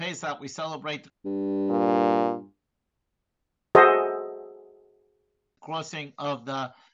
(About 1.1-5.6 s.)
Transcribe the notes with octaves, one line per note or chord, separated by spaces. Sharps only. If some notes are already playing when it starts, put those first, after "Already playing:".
G2
A#2
F#4 G#4 A4 C5 D#5 E5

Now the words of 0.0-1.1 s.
Pesach, we celebrate the